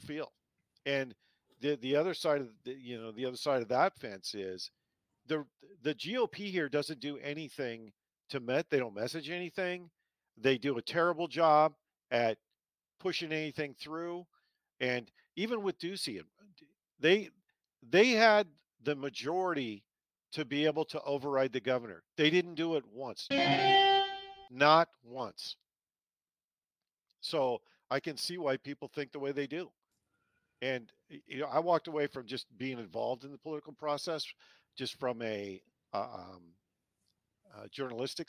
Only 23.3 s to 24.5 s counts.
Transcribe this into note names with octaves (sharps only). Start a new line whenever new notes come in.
C#4
F4
C#3
F#4
G4